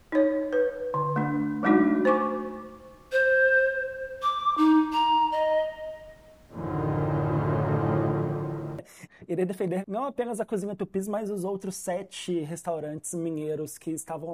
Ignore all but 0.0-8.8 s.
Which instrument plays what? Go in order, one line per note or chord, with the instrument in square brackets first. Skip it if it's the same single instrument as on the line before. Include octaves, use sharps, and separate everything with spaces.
[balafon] D#4 C#5
B4
D3
A3 D4
F#3 G#3 A3 D4 D#4 F#4
C5 G#5 C#6 D6
[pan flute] C5
D6
D#4
A#5
D#5
[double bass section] A1 F#2 D3 D#3 F3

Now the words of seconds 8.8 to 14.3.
Irei defender não apenas a Cozinha Tupis, mas os outros sete restaurantes mineiros que estavam